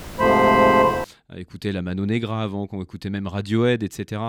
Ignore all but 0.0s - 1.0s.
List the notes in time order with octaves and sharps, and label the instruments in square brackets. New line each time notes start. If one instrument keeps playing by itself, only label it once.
[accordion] G#2 C3 F3 A3 C5 B5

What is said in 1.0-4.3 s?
euh, écouté la Mano Negra avant, qui ont écouté même Radiohead, etc.